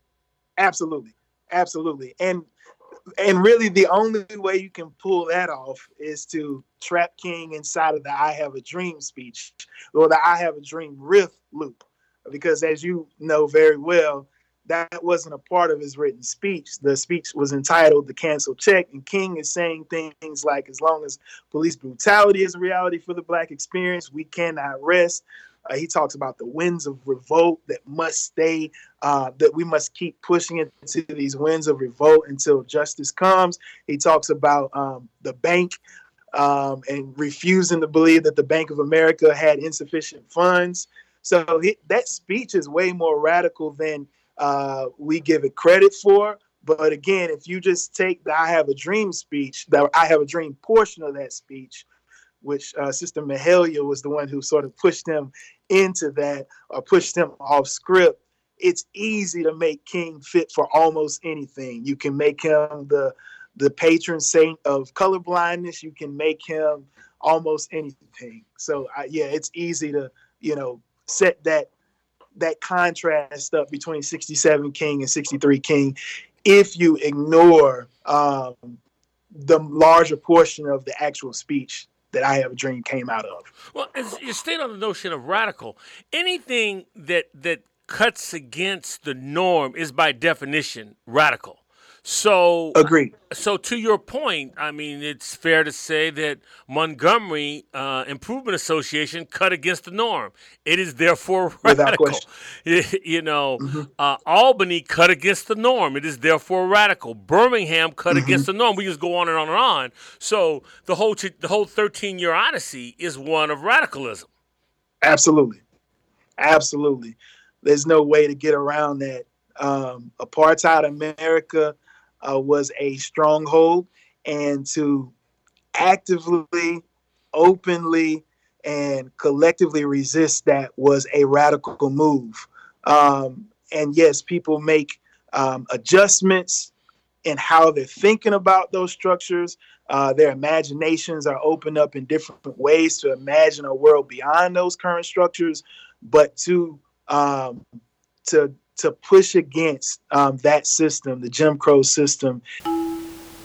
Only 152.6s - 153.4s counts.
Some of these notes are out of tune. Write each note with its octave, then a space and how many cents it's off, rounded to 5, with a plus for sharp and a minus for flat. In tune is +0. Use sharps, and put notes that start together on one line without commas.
E4 +0 G#5 +0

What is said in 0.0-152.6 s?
Absolutely, absolutely, and and really the only way you can pull that off is to trap King inside of the "I Have a Dream" speech or the "I Have a Dream" riff loop, because as you know very well, that wasn't a part of his written speech. The speech was entitled The Cancel Check, and King is saying things like, as long as police brutality is a reality for the black experience, we cannot rest. Uh, he talks about the winds of revolt that must stay, uh, that we must keep pushing into these winds of revolt until justice comes. He talks about um, the bank um, and refusing to believe that the Bank of America had insufficient funds. So he, that speech is way more radical than uh, we give it credit for. But again, if you just take the I Have a Dream speech, the I Have a Dream portion of that speech, which uh, Sister Mahalia was the one who sort of pushed him into that or pushed him off script, it's easy to make King fit for almost anything. You can make him the the patron saint of colorblindness. You can make him almost anything. So yeah, it's easy to you know set that that contrast up between 67 King and 63 King if you ignore um, the larger portion of the actual speech that I Have a Dream came out of. Well, you stayed on the notion of radical. Anything that that cuts against the norm is by definition radical. So agree. So to your point, I mean, it's fair to say that Montgomery uh, Improvement Association cut against the norm. It is therefore radical. You know, mm-hmm. uh, Albany cut against the norm. It is therefore radical. Birmingham cut mm-hmm. against the norm. We just go on and on and on. So the whole the whole thirteen year odyssey is one of radicalism. Absolutely, absolutely. There's no way to get around that. Um, apartheid America uh, was a stronghold, and to actively, openly, and collectively resist that was a radical move. Um, and yes, people make um, adjustments in how they're thinking about those structures. Uh, their imaginations are opened up in different ways to imagine a world beyond those current structures, but to um, to to push against um, that system, the Jim Crow system,